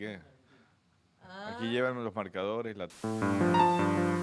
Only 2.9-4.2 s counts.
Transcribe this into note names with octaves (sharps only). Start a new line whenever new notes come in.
A2
G2
F3
A#5
F3 A5
G2
F3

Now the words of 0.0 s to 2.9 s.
que Ah. aquí llevan los marcadores, la